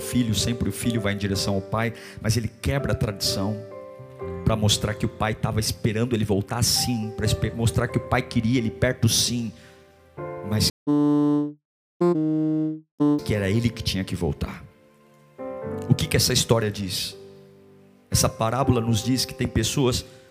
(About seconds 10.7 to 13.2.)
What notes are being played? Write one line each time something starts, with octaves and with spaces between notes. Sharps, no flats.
D3
F3
D#3
D3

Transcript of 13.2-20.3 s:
que era ele que tinha que voltar. O que, que essa história diz? Essa parábola nos diz que tem pessoas